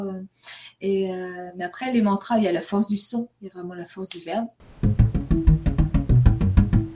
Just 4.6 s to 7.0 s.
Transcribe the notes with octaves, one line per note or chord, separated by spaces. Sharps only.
G#2
A2
C#3
E3
D#3
C#3
D#3
C#3
B2
A2
F#2
G#2
A2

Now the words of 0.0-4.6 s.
Euh, et, euh, mais après, les mantras, il y a la force du son, il y a vraiment la force du verbe.